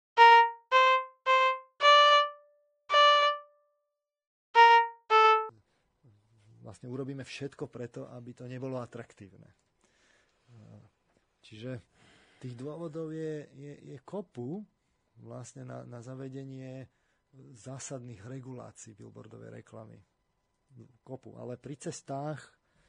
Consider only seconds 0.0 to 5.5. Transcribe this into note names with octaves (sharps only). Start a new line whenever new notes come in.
A#4
C5
C5
D5
D5
A#4
A4